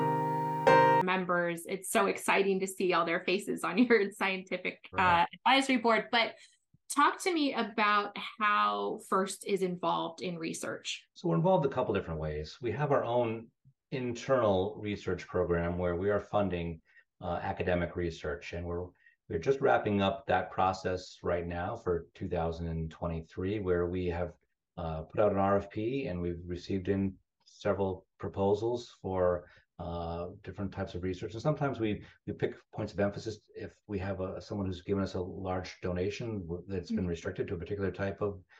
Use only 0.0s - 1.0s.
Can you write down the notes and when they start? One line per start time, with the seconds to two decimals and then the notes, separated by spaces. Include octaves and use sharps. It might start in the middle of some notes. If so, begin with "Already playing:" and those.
Already playing: C3 D#3 A#4
0.67 C3 D#3 A#4 C5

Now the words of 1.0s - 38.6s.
members it's so exciting to see all their faces on your scientific uh, right. uh, advisory board but talk to me about how first is involved in research so we're involved a couple different ways we have our own internal research program where we are funding uh, academic research and we're we're just wrapping up that process right now for 2023 where we have uh, put out an RFP and we've received in several proposals for uh, different types of research. And sometimes we we pick points of emphasis if we have a, someone who's given us a large donation that's been mm-hmm. restricted to a particular type of